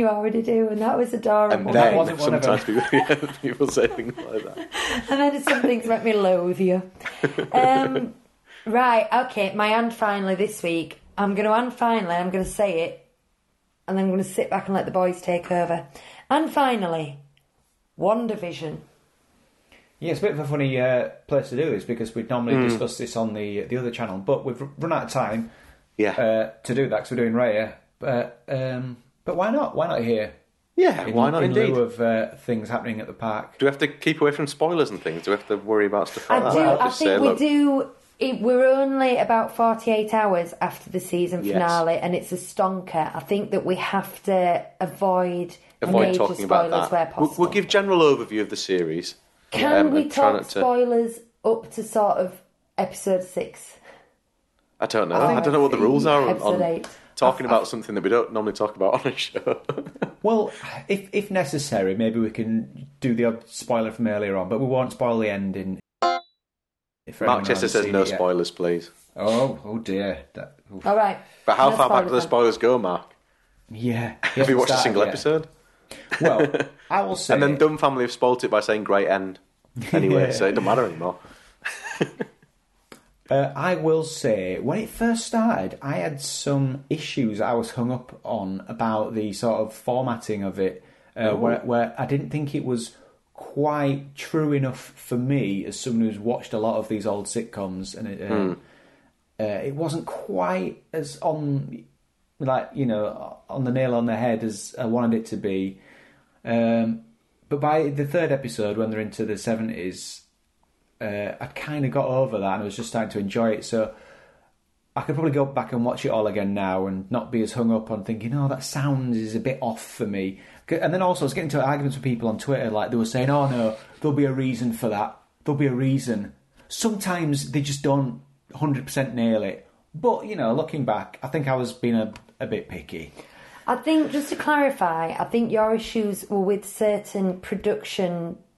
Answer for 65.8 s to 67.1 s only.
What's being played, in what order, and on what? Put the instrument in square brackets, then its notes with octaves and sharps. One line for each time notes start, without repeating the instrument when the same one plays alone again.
[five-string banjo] C4 F4